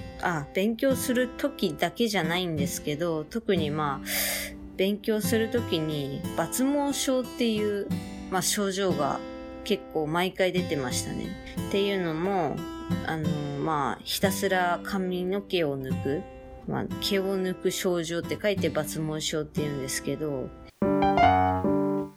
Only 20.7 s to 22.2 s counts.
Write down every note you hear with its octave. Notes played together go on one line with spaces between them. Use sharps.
D3 G3
G5
F5
F#2 F#5
D3 G3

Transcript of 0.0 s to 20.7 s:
あ、勉強するときだけじゃないんですけど、特にまあ、勉強するときに抜毛症っていう、まあ症状が結構毎回出てましたね。っていうのも、あの、まあ、ひたすら髪の毛を抜く、まあ、毛を抜く症状って書いて抜毛症って言うんですけど、